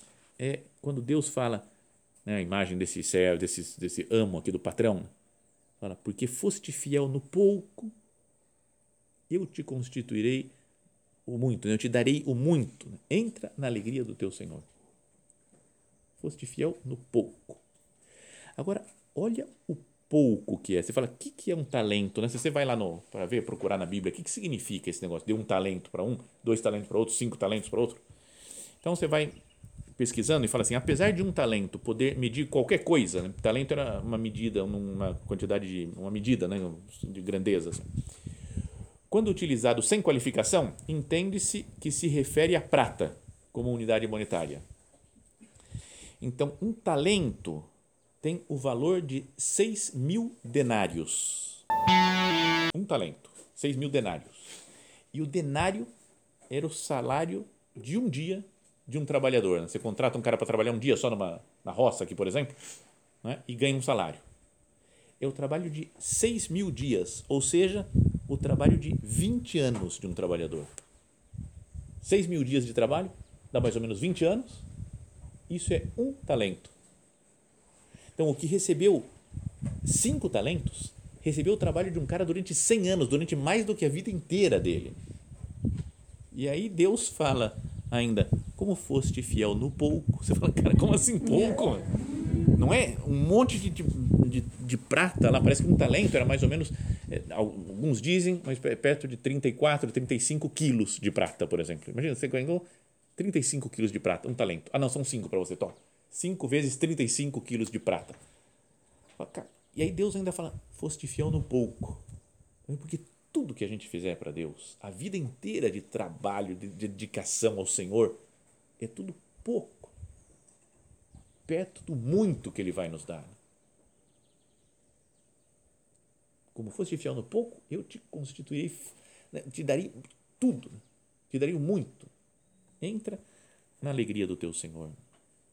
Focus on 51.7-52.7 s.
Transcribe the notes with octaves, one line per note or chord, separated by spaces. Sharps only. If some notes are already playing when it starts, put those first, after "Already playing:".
Already playing: A5
F#3
E3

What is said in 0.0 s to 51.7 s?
é quando Deus fala, né, a imagem desse servo, desse, desse amo aqui do patrão, fala, porque foste fiel no pouco, eu te constituirei o muito, né, eu te darei o muito. Né, entra na alegria do teu Senhor. Foste fiel no pouco. Agora, olha o pouco que é. Você fala, o que, que é um talento? Né? Se você vai lá para ver, procurar na Bíblia, o que, que significa esse negócio? Deu um talento para um, dois talentos para outro, cinco talentos para outro. Então você vai pesquisando e fala assim, apesar de um talento poder medir qualquer coisa, né? talento era uma medida, uma quantidade de, uma medida né? de grandeza. Assim. Quando utilizado sem qualificação, entende-se que se refere a prata como unidade monetária. Então, um talento tem o valor de 6 mil denários.